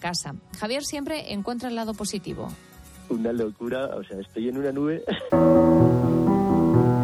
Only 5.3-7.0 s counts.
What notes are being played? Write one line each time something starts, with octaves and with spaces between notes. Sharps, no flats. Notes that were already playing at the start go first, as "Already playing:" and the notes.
E2 C#5
E2
B2
E2
G3
E2
B2